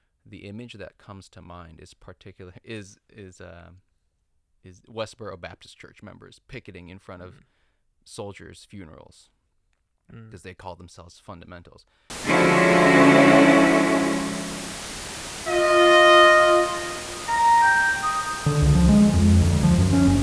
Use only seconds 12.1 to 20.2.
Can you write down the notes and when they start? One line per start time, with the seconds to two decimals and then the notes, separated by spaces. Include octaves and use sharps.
12.25 D3 F3 G#3 C#4 E4 F#4
15.48 F4 D#5
17.28 A#5
17.62 G5
18.03 D#6
18.46 D3
18.62 C#2
18.75 F3
18.89 G#3
19.14 F2
19.41 D2
19.63 F3
19.78 F#2
19.93 C#4
20.06 F#1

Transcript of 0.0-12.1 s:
the image that comes to mind is particular is is uh, is Westboro Baptist Church members picketing in front of soldiers' funerals Mm. because they call themselves fundamentals.